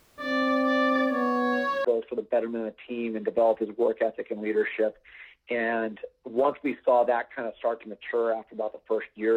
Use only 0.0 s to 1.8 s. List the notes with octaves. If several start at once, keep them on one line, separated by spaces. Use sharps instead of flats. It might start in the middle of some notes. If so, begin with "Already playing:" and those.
C4 D5
D5
B3 C#5